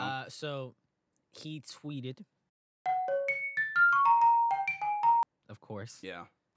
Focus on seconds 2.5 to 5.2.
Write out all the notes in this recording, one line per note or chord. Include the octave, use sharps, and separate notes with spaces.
F#5
C#5
C#7
A6
F6
C#6
A#5
A#5
G5
D7
G#5
A#5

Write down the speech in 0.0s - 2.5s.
Uh, so he tweeted,